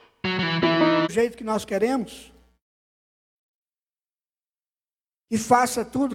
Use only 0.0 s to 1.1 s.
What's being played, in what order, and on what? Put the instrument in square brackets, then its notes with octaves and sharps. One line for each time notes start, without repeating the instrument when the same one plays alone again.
[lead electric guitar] F#3
F#3
E3
[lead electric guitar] E3 [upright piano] E4
[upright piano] D#4